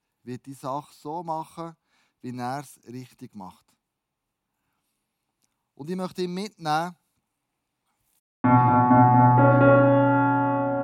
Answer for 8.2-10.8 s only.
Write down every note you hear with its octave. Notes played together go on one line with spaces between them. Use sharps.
B2
B2
B2
B2
C#4
C#4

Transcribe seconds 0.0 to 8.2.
wird die Sache so machen, wie er es richtig macht. Und ich möchte ihn mitnehmen,